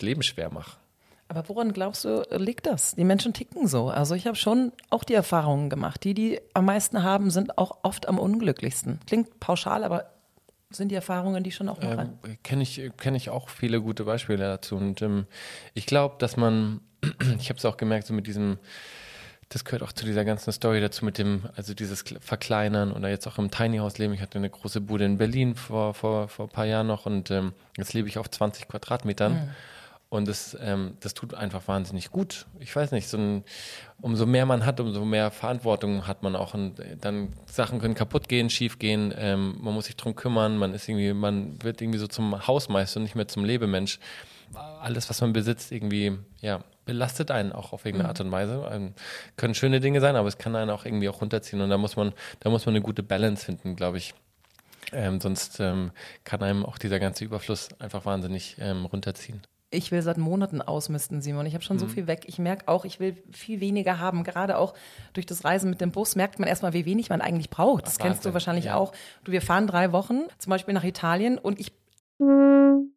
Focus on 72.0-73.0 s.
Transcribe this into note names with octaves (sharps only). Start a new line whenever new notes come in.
C#4